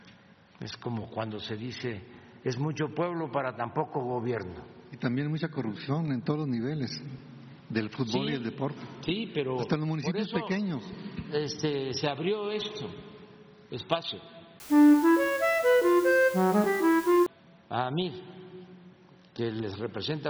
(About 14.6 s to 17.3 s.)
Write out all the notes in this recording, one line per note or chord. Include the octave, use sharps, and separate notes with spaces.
D4
E4
C#5
E5
B4
F4
C5
F#3
G#3
G4
E4
F4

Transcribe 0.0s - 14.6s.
Es como cuando se dice, es mucho pueblo para tan poco gobierno. Y también mucha corrupción en todos los niveles del fútbol y el deporte. Sí, pero hasta los municipios pequeños. Este, se abrió esto, espacio,